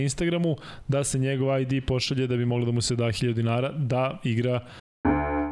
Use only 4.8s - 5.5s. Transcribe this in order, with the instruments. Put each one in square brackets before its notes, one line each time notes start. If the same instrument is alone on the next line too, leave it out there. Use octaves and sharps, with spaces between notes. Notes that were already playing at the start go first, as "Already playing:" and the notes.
[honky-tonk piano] D2